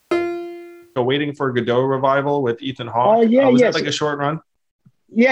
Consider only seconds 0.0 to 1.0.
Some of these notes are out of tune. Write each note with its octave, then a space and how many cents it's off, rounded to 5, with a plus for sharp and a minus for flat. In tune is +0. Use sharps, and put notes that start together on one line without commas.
F4 -20